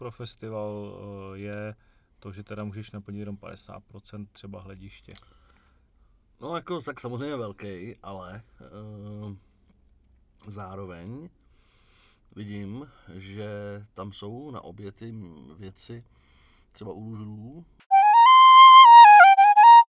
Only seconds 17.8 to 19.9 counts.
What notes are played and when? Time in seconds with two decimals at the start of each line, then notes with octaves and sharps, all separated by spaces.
17.91 G5
18.03 G#5
18.14 A#5
18.26 C6
18.85 A#5
19.05 G#5
19.20 F5
19.24 G5
19.37 G5
19.44 G#5
19.56 G#5
19.63 A#5